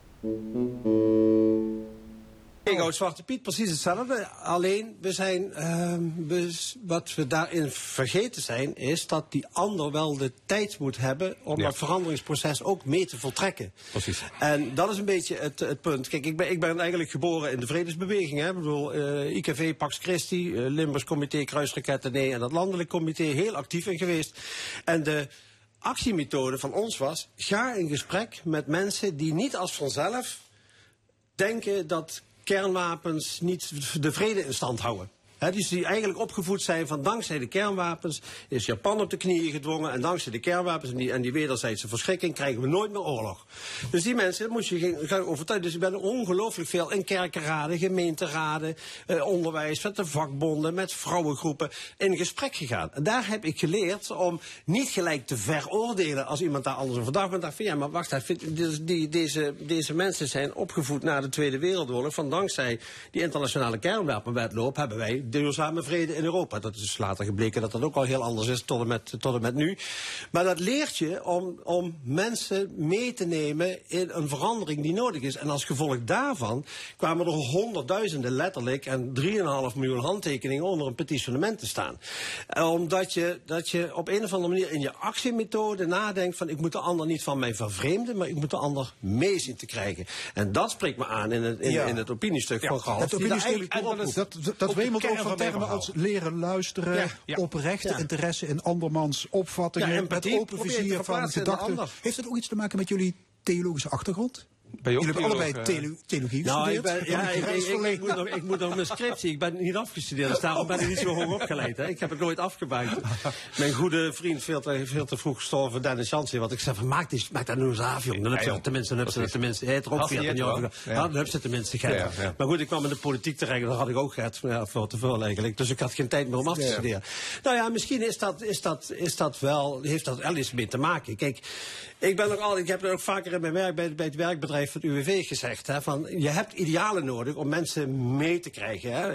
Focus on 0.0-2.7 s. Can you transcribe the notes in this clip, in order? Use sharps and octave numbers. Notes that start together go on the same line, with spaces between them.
A2
B2
A2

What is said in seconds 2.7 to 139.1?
King out Zwarte Piet, precies hetzelfde. Alleen, we zijn, ehm, we, wat we daarin vergeten zijn, is dat die ander wel de tijd moet hebben om Ja. dat veranderingsproces ook mee te voltrekken. Precies. En dat is een beetje het, het punt. Kijk, ik ben, ik ben eigenlijk geboren in de vredesbeweging. Hè. Ik bedoel, eh, IKV, Pax Christi, eh, Limburgs Comité, Kruisraketten, nee, en dat landelijk comité, heel actief in geweest. En de actiemethode van ons was, ga in gesprek met mensen die niet als vanzelf denken dat kernwapens niet de vrede in stand houden. Dus die eigenlijk opgevoed zijn van dankzij de kernwapens is Japan op de knieën gedwongen. En dankzij de kernwapens en die, en wederzijdse verschrikking krijgen we nooit meer oorlog. Dus die mensen moet je gaan overtuigen. Dus ik ben ongelooflijk veel in kerkenraden, gemeenteraden, eh, onderwijs, met de vakbonden, met vrouwengroepen in gesprek gegaan. En daar heb ik geleerd om niet gelijk te veroordelen als iemand daar anders over dacht. Maar dacht van ja, maar wacht even, die, deze, deze mensen zijn opgevoed na de Tweede Wereldoorlog. Van dankzij die internationale kernwapenwetloop hebben wij duurzame vrede in Europa. Dat is later gebleken dat dat ook al heel anders is tot en met, tot en met nu. Maar dat leert je om, om mensen mee te nemen in een verandering die nodig is. En als gevolg daarvan kwamen er honderdduizenden letterlijk en 3,5 miljoen handtekeningen onder een petitionement te staan. Omdat je, dat je op een of andere manier in je actiemethode nadenkt van ik moet de ander niet van mij vervreemden, maar ik moet de ander mee zien te krijgen. En dat spreekt me aan in het, in, in het opiniestuk van Gehals. Het opiniestuk, dat, dat, dat wemelt van termen als leren luisteren, oprechte interesse in andermans opvattingen, met open vizier van gedachten. Heeft het ook iets te maken met jullie theologische achtergrond? Ben je Jullie hebben allebei theologie gestudeerd? Nou, ik, ben, ja, ik, ik, ik, moet nog, ik moet nog mijn scriptie. Ik ben niet afgestudeerd, dus daarom ben ik niet zo hoog opgeleid. Hè. Ik heb het nooit afgemaakt. Mijn goede vriend, veel te, veel te vroeg gestorven, Dennis Jansen. Wat ik zei van, maak, die, maak dat nu eens af, jongen. Dan heb je tenminste, dan heb ze tenminste, hij heeft er ook 14 jaar ja. dan heb ze tenminste gehad. Maar goed, ik kwam in de politiek terecht, dat had ik ook. Ja, veel te veel eigenlijk. Dus ik had geen tijd meer om af te studeren. Nou ja, misschien is dat, is dat, is dat wel, heeft dat wel iets mee te maken. Kijk, ik ben ook al, ik heb het ook vaker in mijn werk bij, bij het werkbedrijf van UWV gezegd. Hè, van, je hebt idealen nodig om mensen mee te krijgen. Hè.